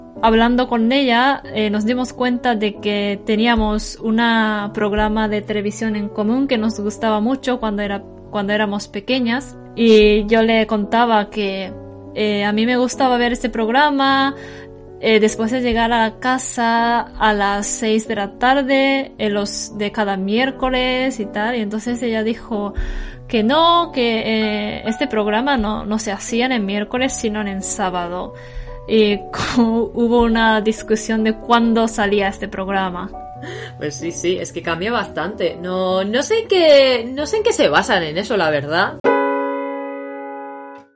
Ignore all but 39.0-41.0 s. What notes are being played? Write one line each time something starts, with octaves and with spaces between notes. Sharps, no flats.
C#4 G#4 B4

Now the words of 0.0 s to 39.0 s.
hablando con ella, eh, nos dimos cuenta de que teníamos un programa de televisión en común que nos gustaba mucho cuando, era, cuando éramos pequeñas. Y yo le contaba que eh, a mí me gustaba ver este programa, eh, después de llegar a la casa a las 6 de la tarde, en los de cada miércoles y tal, y entonces ella dijo que no, que eh, este programa no, no se hacía en miércoles, sino en sábado. Y hubo una discusión de cuándo salía este programa. Pues sí, sí, es que cambia bastante. No, no sé en qué, no sé en qué se basan en eso, la verdad,